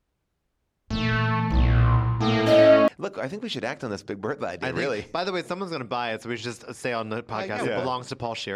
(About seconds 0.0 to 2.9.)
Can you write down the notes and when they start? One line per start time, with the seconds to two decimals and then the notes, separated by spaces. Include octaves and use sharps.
0.91 A#2 E3 A3
1.50 B1 A#2 E4
2.20 A2 A#3
2.47 C#4 D#5